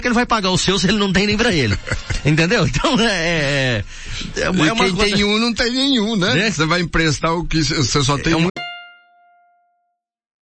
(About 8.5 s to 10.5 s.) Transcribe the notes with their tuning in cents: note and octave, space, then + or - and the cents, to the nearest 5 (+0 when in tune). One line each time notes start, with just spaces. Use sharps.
F5 +10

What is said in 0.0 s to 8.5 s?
é que ele vai pagar o seu se ele não tem nem pra ele? Entendeu? Então é, é, é, é uma quem coisa... tem um não tem nenhum, né? né? Você vai emprestar o que você só tem é uma...